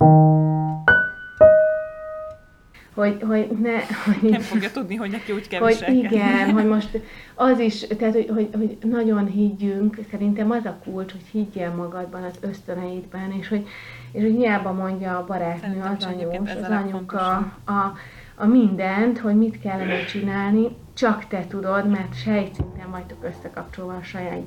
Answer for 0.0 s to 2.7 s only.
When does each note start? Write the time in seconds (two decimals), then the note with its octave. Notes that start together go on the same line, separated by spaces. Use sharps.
0.01 D#3
0.88 F#6
1.41 D#5